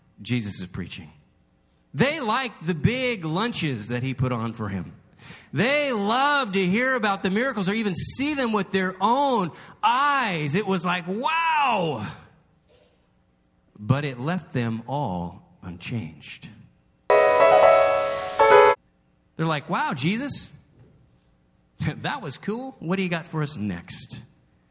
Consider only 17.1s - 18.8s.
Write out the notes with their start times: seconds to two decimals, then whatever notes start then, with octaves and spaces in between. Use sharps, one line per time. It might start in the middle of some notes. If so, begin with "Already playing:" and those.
Already playing: G#4 B4 C#5 D#5 E5 F#5
17.40 C#5 E5
17.51 D#5 F#5
17.63 C#5 E5
18.39 A4 C#5
18.50 G#4 B4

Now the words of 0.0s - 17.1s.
Jesus' preaching. They liked the big lunches that he put on for him. They loved to hear about the miracles or even see them with their own eyes. It was like, wow! But it left them all unchanged.